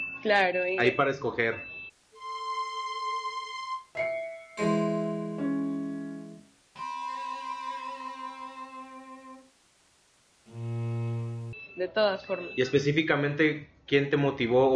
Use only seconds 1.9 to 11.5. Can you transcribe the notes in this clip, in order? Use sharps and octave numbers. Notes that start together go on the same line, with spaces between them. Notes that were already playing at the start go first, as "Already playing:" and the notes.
A4 C6
E5 C7 C#7
E3 G#3 C5
C#4
C4 B5
A#2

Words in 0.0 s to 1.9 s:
Claro, hay para escoger.